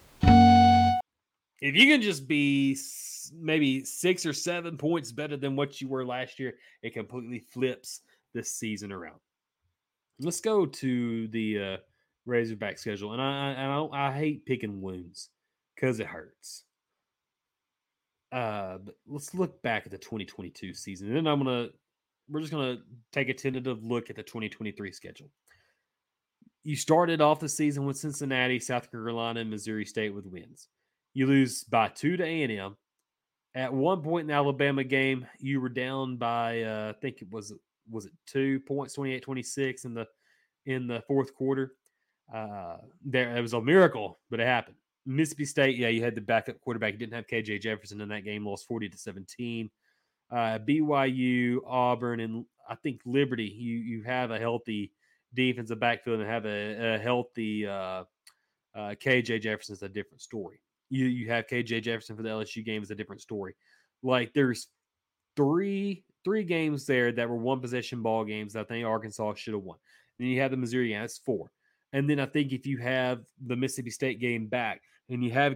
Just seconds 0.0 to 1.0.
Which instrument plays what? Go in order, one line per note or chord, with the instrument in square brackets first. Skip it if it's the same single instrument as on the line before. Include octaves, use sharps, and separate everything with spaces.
[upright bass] F#2 A#3 [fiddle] F#5